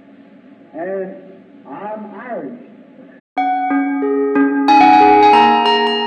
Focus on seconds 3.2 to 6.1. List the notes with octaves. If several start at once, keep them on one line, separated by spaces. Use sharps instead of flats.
C#4 F#5
C#4
G#4
C#4
D#4 G#5
F#5
G#5
G#4
G#5
A#3 A#5
G#4 A#5
A#5